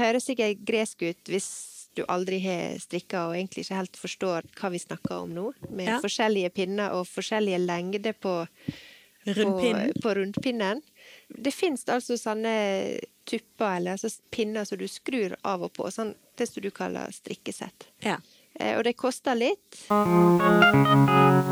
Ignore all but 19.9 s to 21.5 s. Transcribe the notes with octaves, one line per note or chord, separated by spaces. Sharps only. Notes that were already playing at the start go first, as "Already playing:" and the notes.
Already playing: G#3
F3
G#3 C#5
F5
C#3
D#5
F#3 G#4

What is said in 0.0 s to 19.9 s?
høres sikkert gresk ut hvis du aldri har strikka og egentlig ikke helt forstår hva vi snakker om nå, med Ja. forskjellige pinner og forskjellige lengder på Rundpinnen. På, på rundpinnen. Det fins altså sånne tupper, eller altså pinner som du skrur av og på, sånn det som du kaller strikkesett. Ja. Eh, Og det koster litt.